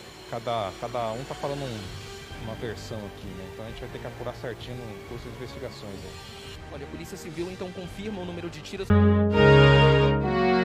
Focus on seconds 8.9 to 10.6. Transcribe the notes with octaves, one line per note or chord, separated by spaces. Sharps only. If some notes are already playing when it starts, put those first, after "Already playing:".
Already playing: F#2 G#3
C#2 C#3 G#3 D#4 A#4
F#3 A#3 F#4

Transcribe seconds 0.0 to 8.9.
cada, cada um tá falando um, uma versão aqui, né? Então a gente vai ter que apurar certinho no curso de investigações. Né? Olha, a Polícia Civil então confirma o número de tiros.